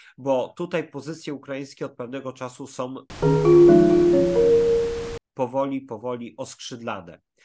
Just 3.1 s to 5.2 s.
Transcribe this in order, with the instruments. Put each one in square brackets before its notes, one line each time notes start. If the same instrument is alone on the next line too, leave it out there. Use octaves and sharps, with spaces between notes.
[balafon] D#3 C#4 G#4
F4
F3 G#3 C#4 D#4
F4
F3 G#3 C#4 C#5
A#4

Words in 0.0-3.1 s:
bo tutaj pozycje ukraińskie od pewnego czasu są